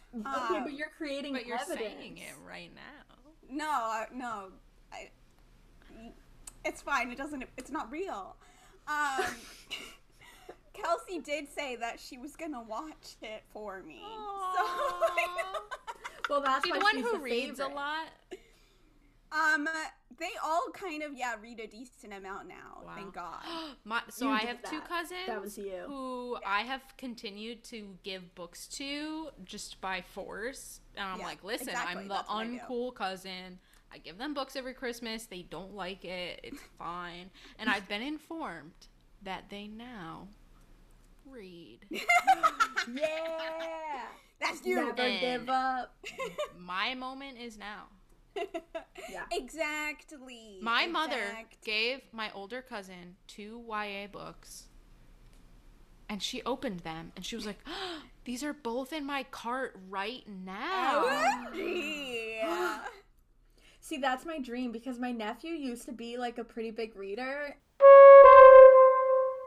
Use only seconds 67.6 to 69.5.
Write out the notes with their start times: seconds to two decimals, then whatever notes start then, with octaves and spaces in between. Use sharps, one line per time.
67.82 C#5
68.24 C5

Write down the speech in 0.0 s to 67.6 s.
okay, Um, but you're creating But you're evidence. saying it right now. No, no, I, it's fine. It doesn't. It's not real. Um, Kelsey did say that she was gonna watch it for me. Aw. Well, that's See, why the one she's who the reads a lot. Um, they all kind of yeah read a decent amount now. Wow. Thank God. My, so You I did have two cousins. That was you. Who I have continued to give books to just by force. And I'm Yeah, like, listen, exactly, I'm the that's what I do. uncool cousin. I give them books every Christmas. They don't like it. It's fine. And I've been informed that they now read. Yeah. That's you. Never And- give up. My moment is now. Yeah. exactly. My mother gave my older cousin two YA books. And she opened them and she was like, These are both in my cart right now. Oh, OMG. See, that's my dream because my nephew used to be like a pretty big reader,